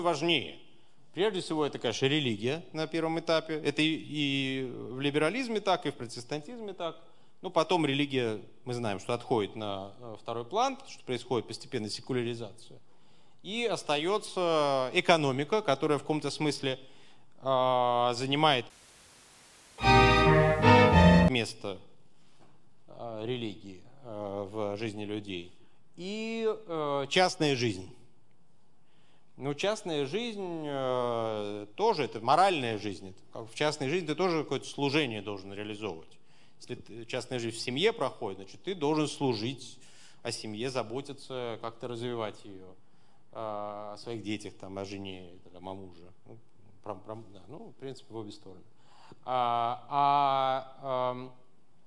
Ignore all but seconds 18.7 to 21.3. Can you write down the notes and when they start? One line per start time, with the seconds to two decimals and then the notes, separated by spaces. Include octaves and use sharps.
19.82 A1 B2 D#4 G4 D#6
20.22 D#3
20.61 G#2 D#3 B3 A4 A#4
20.91 A1 E2 F3 D#5 A5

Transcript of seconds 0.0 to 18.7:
важнее. Прежде всего, это, конечно, религия на первом этапе. Это и, и в либерализме так, и в протестантизме так– ну, потом религия, мы знаем, что отходит на э, второй план, что происходит постепенно секуляризация. И остается экономика, которая в каком-то смысле э, занимает